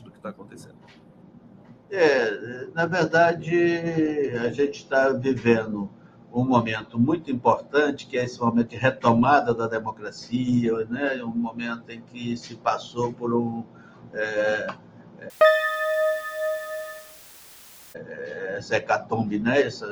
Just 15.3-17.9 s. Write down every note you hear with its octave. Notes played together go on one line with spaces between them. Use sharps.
D#5 A6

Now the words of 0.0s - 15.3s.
do que está acontecendo. É, na verdade, a gente está vivendo um momento muito importante, que é esse momento de retomada da democracia, né? um momento em que se passou por um. É,